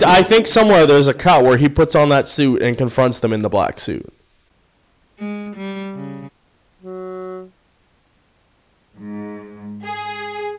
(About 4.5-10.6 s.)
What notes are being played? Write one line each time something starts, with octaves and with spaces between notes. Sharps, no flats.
G#3
G3
C#3
F#3
G#2
G#4